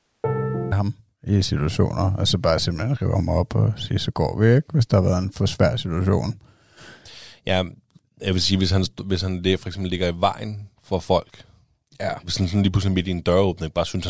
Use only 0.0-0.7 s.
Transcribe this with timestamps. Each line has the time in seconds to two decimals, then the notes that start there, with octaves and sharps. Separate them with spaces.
0.24 C2 A4
0.54 F3